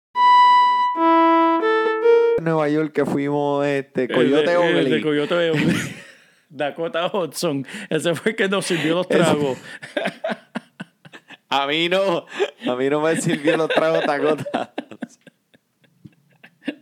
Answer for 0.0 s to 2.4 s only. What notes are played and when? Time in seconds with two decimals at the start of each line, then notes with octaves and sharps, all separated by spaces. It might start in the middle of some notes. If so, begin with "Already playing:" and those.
0.17 B5
0.97 E4
1.61 A4
2.03 A#4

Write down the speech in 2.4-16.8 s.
en Nueva York que fuimos? Este, Coyote el de, el de? Coyote. Dakota Hudson. Ese fue el que nos sirvió los tragos. A mí no. A mí no me sirvió los tragos Dakota.